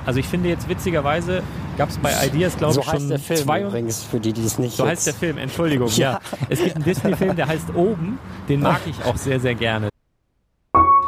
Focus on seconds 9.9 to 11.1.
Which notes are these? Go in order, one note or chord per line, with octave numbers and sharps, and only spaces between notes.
C#6